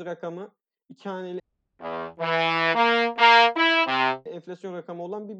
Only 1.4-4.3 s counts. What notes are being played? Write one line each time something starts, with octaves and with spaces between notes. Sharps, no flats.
E2
E3
A#3
A#3
E4
C3